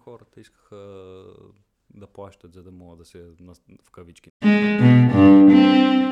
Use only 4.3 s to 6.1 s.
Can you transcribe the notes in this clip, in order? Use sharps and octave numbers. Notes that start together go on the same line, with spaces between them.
G#3
B2
G2
C4